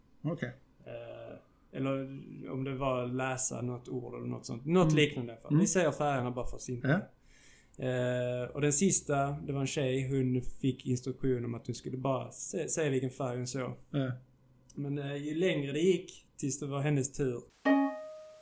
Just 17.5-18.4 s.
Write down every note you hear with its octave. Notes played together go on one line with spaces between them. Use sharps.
C#4 D#5